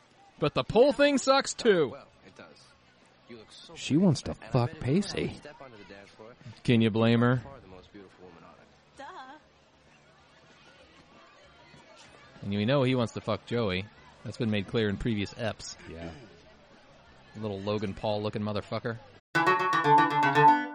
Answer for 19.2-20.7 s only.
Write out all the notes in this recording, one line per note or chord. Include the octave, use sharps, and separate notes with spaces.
E3
F#3
F#3
E3
D3
E3
D3
C#3
D3
B3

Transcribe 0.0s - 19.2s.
But the poll thing sucks oh, too. Well, it does. You look so She wants to And I fuck bet if you Pacey. Step onto the dance floor. Can you blame her? Far the most beautiful woman on it. Duh. And we know he wants to fuck Joey. That's been made clear in previous eps. Yeah. Little Logan Paul looking motherfucker.